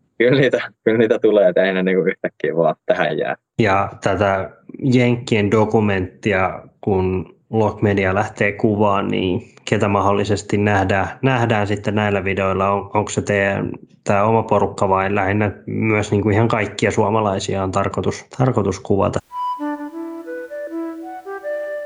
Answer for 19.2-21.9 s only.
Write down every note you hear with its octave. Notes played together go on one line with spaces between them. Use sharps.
B5
D4
D4
E4
B4
D5
E4
F#5
G4
D5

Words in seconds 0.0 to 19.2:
kyllä niitä, kyllä niitä tulee, että ei ne niin yhtäkkiä vaan tähän jää. Ja tätä Jenkkien dokumenttia, kun Lockmedia lähtee kuvaan, niin ketä mahdollisesti nähdään, nähdään sitten näillä videoilla? On, onko se teidän tämä oma porukka vai lähinnä myös niin kuin ihan kaikkia suomalaisia on tarkoitus, tarkoitus kuvata